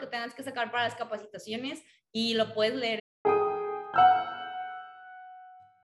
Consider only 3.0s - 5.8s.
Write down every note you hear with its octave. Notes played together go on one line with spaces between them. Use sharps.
G#4 G5 D#6
F#5 E6 G6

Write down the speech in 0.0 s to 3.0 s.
que tengas que sacar para las capacitaciones y lo puedes leer